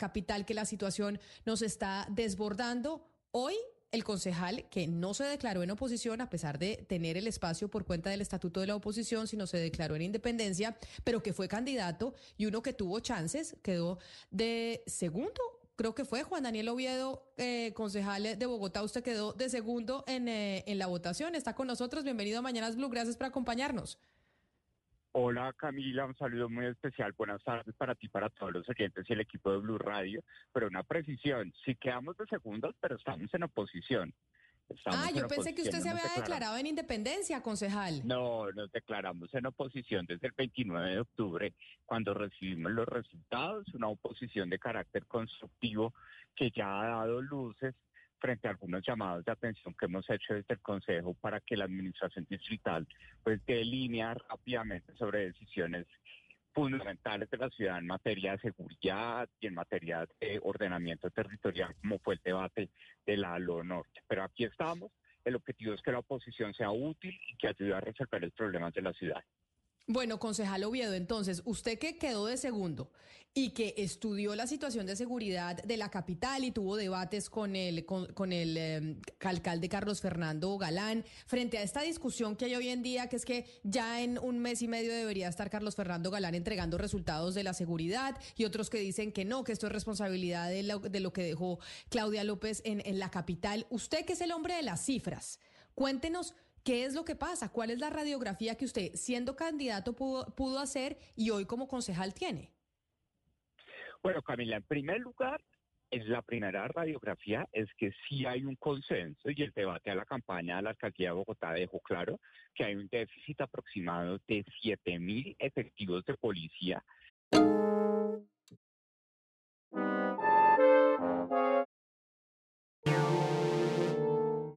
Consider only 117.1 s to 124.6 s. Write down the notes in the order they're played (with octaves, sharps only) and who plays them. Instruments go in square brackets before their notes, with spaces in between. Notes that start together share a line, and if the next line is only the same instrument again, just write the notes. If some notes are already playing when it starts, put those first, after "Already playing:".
[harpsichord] B1 D#4 F5 [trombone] G#3 [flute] A4
[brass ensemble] G3 B3 C4 D#4
F#1 F2 G3 G#4 A5
D4 A4 C5
F2 G#2 C4
C4 G#4 C#5 F5
[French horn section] D2 A#3 A4 [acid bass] D3 [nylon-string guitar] D#3 [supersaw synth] F3